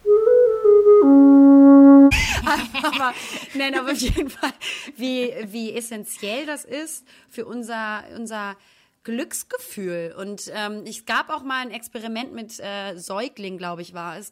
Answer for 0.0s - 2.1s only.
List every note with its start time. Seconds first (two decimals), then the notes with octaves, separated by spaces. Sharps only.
0.06 G#4
0.16 A4
0.26 B4
0.46 A4
0.64 G#4
0.84 G#4
1.02 C#4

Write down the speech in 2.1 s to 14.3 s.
aber, nein, aber auf jeden Fall, wie, wie essentiell das ist für unser, unser Glücksgefühl. Und ähm, es gab auch mal ein Experiment mit äh, Säugling, glaube ich, war es.